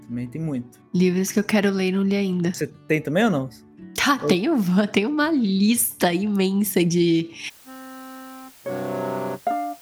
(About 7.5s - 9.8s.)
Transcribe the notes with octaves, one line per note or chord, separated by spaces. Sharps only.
C4
G2 C3 F#3 C#5
D4 F5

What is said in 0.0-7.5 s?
Também tem muito. Livros que eu quero ler e não li ainda. Você tem também ou não? Tá, ou... tenho, tenho uma lista imensa de